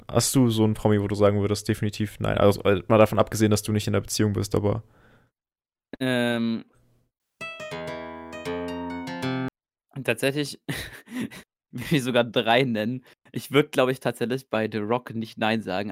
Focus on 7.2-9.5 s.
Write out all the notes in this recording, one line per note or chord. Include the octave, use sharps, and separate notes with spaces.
E5
D#5
E2
E3
D#5
F2
A#5
F#5
F3
C3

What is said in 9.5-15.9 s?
tatsächlich will ich sogar drei nennen. Ich würde, glaube ich, tatsächlich bei The Rock nicht Nein sagen.